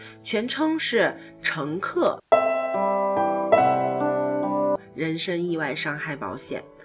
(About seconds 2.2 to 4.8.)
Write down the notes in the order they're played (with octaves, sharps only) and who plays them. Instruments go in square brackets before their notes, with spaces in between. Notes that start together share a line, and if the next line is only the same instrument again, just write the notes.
[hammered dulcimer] C4 [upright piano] E5
[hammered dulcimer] G3
[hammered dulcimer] E3 [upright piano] G5
[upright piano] E5
[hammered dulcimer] C3 [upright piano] F#5
[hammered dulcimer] D4
G3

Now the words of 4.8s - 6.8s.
人身意外伤害保险。